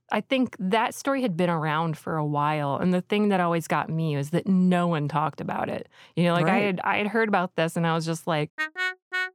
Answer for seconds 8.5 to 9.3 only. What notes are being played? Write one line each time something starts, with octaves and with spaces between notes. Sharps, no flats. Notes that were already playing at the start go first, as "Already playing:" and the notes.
D#4
F#4
F#4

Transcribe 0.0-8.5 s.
I think that story had been around for a while, and the thing that always got me was that no one talked about it. You know, like I had I had heard about this, and I was just like